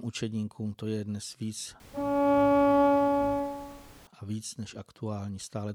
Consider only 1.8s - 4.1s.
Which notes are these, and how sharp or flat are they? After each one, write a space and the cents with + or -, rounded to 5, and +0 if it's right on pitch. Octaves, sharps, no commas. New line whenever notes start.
C#4 +35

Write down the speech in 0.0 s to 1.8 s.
učedníkům, to je dnes víc